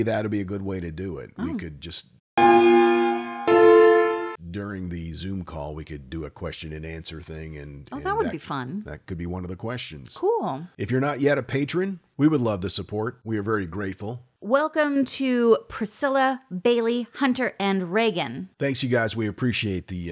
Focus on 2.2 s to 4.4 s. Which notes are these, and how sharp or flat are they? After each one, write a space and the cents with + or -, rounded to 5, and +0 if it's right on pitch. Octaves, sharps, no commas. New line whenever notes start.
B3 -40 F4 +0 G#5 -45
F4 -15 A4 +0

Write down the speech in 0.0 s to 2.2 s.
that'd be a good way to do it. Oh. We could just